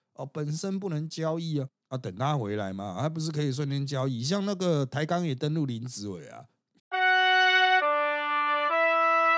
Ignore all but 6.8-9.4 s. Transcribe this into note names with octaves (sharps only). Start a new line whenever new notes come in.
F#4 F#5
D4 D5
E4 E5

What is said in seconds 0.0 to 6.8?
哦本身不能交易啊？啊，等他回来嘛，还不是可以瞬间交易？像那个台钢也登陆林子伟啊，